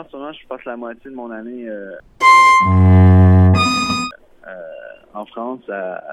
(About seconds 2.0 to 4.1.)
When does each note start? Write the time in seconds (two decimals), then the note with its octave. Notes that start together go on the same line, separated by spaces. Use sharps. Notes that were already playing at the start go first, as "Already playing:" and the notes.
2.21 C6
2.64 F#2
3.57 D#6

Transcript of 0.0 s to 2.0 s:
En ce moment, je passe la moitié de mon année